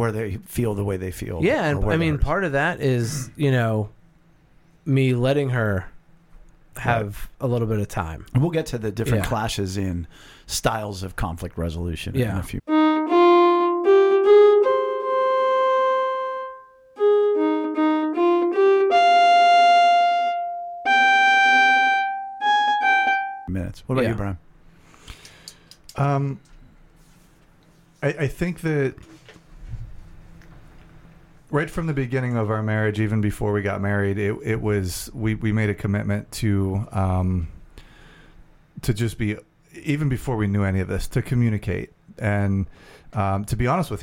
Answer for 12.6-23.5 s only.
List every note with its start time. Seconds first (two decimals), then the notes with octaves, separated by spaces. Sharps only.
12.69 D#4
13.08 F4
13.85 G4
14.25 G#4
14.64 C5
15.03 C5
16.97 G#4
17.37 D#4
17.76 D#4
18.15 F4
18.53 G4
18.92 F5
20.87 G5
22.42 G#5
22.82 G5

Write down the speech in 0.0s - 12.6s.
where they feel the way they feel. Yeah, and I mean, part of that is you know me letting her have a little bit of time. And we'll get to the different Yeah. clashes in styles of conflict resolution in a few